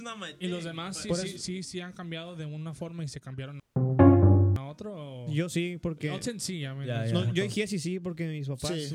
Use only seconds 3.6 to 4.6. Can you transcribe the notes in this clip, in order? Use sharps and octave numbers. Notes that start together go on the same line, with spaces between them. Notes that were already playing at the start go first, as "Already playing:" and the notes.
C3
G2 C#4 F4
G2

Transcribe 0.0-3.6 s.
¿Y los demás sí, sí, sí, sí han cambiado de una forma y se cambiaron